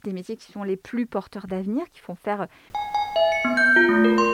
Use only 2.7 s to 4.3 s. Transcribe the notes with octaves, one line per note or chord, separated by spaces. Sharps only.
G#5
G#5
E5
C#7
B3
G6
F4
A3
A#4
C6